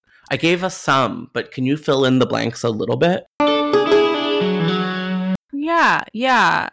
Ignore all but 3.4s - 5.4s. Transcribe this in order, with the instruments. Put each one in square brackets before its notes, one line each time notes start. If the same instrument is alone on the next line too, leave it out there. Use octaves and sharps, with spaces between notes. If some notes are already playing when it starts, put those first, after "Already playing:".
Already playing: [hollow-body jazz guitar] D4
[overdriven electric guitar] A4
[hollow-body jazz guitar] G#4
[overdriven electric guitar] E4 [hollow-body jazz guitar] G#4
[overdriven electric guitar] D4
F#3
E3
F#3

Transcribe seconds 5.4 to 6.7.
Yeah, yeah.